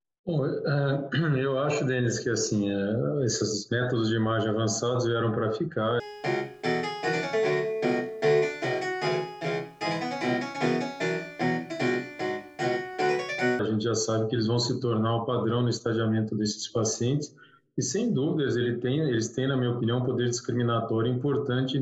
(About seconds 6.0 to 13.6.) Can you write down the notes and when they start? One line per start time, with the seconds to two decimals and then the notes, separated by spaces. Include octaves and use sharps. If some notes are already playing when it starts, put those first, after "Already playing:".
Already playing: G#4
6.24 C#2 C#3 F#3
6.64 E2 B2 F#3 A4
6.83 G#4
7.03 F#2 E3 F#4
7.13 D4
7.23 C#4
7.33 A3
7.43 F#2 D3 F#3
7.83 C#2 B2 F#3
8.22 D2 D3 F#3 A3
8.42 D4
8.62 C#2 B2 F#3 E4
8.82 F#4
9.02 D2 C#3 E3 G#4
9.41 C#2 C#3 E3
9.81 G#2 E3 G#4
9.91 E4
10.01 B3
10.11 C#4
10.21 C#2 B2 F#3 E4
10.41 C#4
10.55 C#4
10.61 F#2 C#3 E3 B3
10.81 C#4
11.00 F#2 E3 D4
11.40 E2 B2 F#3
11.70 E4
11.80 C#2 B2 F#3 D4
12.19 G#2 F#3
12.59 C#2 B2 F#3 F#4
12.99 D2 D3 F#3 F#4
13.09 B4
13.19 C#5
13.29 D5
13.38 B2 F#3 F#5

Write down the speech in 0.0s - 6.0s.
Bom, é, eu acho, Denis, que assim, é, esses métodos de imagem avançados vieram para ficar.